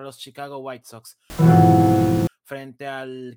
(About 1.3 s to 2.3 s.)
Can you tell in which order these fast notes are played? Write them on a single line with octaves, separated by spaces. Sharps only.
E3 B2 F2 G#2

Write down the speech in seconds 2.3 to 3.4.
frente al